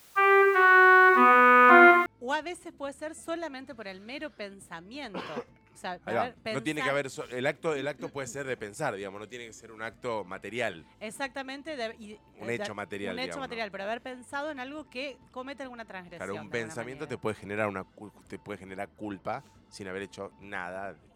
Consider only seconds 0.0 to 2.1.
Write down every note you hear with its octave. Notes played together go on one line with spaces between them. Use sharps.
G4
F#4
B3
F4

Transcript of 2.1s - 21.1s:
O a veces puede ser solamente por el mero pensamiento. O sea, haber No tiene que haber... so- el, acto, el acto puede ser de pensar, digamos, no tiene que ser un acto material. Exactamente. de- y- Un de- hecho material, Un hecho digamos, ¿no? material, pero haber pensado en algo que comete alguna transgresión. Claro, un pensamiento te puede generar una te puede generar culpa sin haber hecho nada